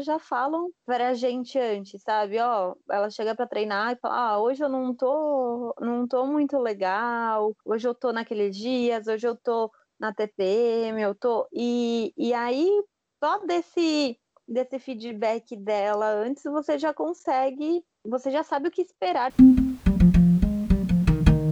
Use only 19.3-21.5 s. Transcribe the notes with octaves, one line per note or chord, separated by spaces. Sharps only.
C4
C4
G3
F3
F3
G#3
G3
F3
D#3
D#3